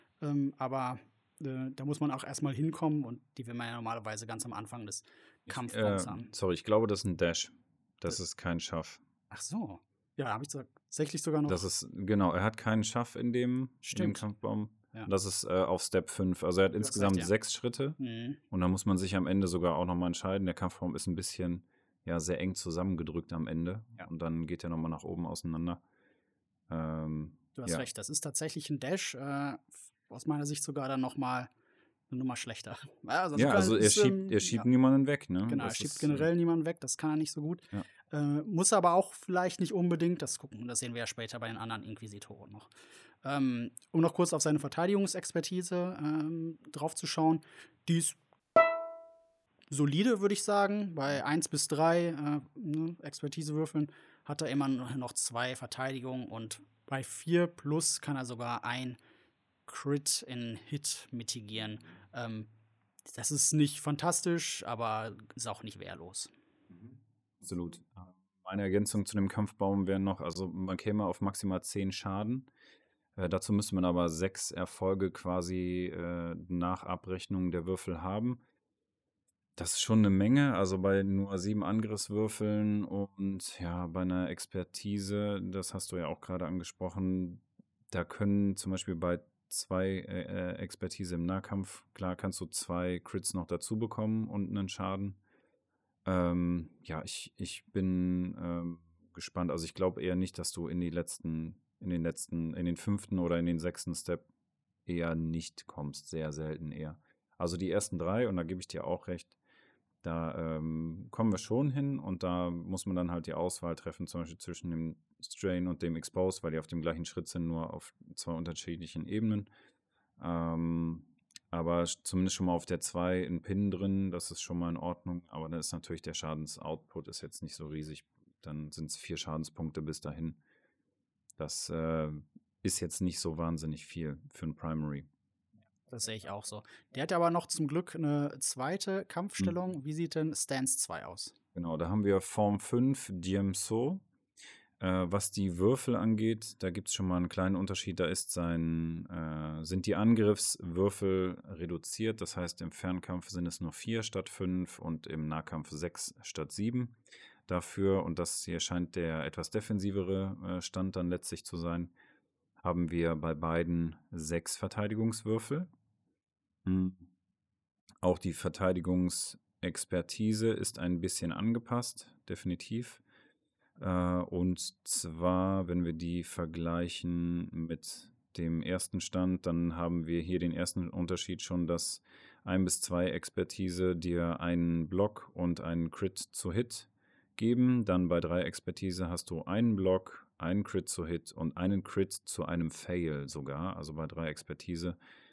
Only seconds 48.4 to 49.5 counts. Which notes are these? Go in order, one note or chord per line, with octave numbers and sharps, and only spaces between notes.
E5